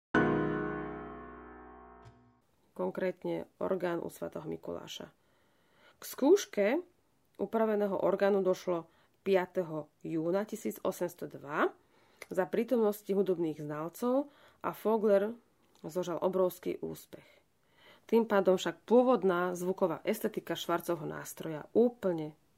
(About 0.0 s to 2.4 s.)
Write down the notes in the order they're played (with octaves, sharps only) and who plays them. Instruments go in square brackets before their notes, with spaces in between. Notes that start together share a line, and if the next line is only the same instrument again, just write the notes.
[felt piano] B1 D#3 G#3 B3 F4 F#6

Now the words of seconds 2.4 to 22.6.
konkrétne orgán u svatého Mikuláša. K skúške upraveného orgánu došlo 5. júna 1802 za prítomnosti hudobných znalcov a Fogler zožal obrovský úspech. Tým pádom však pôvodná zvuková estetika švarcovho nástroja úplne,